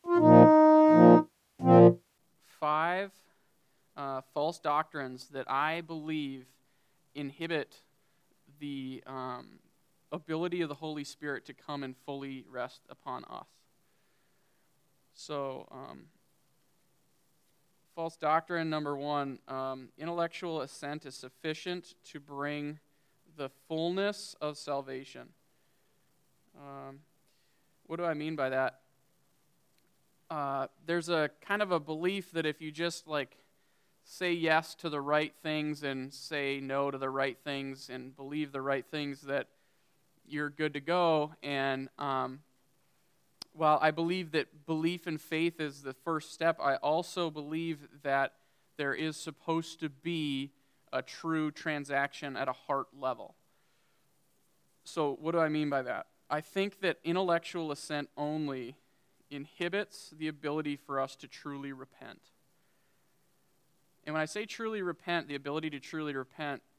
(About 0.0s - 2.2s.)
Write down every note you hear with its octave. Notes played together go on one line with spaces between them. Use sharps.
F4
A#2 F3 D#4
A#2 F3
A#2 F3 C4